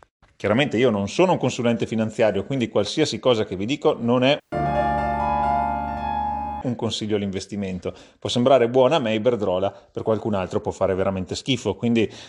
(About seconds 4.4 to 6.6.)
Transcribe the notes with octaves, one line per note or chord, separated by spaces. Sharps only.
D2 D3 F3 D5 F5
G#5
D5 F5
F5 A5
G#5 B5
F5 A5
A5
G#5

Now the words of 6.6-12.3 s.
un consiglio all'investimento. Può sembrare buona a me Iberdrola, per qualcun altro può fare veramente schifo, quindi